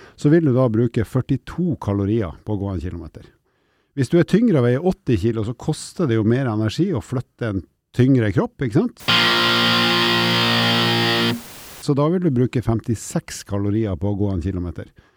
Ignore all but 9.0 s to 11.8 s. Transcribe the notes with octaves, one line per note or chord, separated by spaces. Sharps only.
A#2 F3